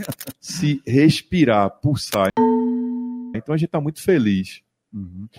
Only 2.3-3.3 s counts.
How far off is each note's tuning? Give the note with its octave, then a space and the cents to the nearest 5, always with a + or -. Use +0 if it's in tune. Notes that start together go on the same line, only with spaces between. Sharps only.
B3 -15 A4 +5 A5 +40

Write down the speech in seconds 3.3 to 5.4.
Então a gente está muito feliz. Uhum.